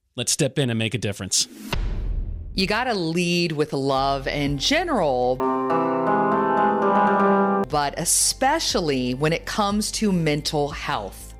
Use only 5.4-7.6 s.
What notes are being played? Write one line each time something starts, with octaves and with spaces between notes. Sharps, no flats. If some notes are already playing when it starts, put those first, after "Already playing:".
Already playing: C3
E3
G#3
A3
G#3
G3
G#3
G3
G3